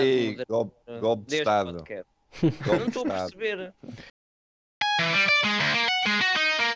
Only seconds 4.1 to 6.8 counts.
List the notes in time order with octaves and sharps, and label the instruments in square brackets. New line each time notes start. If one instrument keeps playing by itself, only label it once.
[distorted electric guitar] G#5
E3
G3
D5
G#3
D2
A#3
F#5
G#3
F#4
D#4
A#3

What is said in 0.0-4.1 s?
Ei, golpe, golpe de Estado. Não estou a perceber.